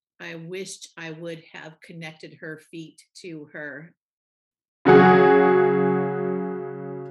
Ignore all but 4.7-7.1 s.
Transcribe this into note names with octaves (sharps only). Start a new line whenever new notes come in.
C#3 F#3 F#4 G#4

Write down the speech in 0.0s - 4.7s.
I wished I would have connected her feet to her